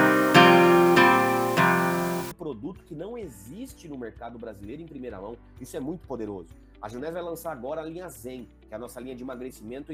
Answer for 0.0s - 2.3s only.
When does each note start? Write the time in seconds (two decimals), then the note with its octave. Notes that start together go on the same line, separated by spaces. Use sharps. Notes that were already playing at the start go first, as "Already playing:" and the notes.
Already playing: C3 D#3 G3 C4 D#4
0.34 F2 C3 G3 C4 F4
0.96 A#2 G3 C4
1.57 F2 C3 G3